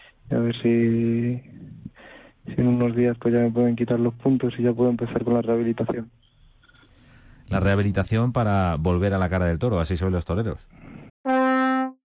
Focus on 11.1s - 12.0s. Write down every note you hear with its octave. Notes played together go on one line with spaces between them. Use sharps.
C4